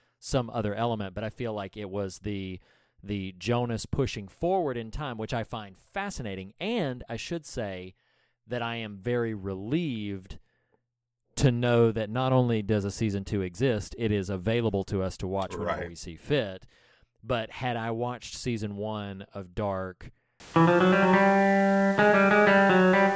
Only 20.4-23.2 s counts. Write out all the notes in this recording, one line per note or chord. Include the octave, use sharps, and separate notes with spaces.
E3
F3
F#3
G3
F#3
G3
G#3
G3
G#3
G3
F#3
G3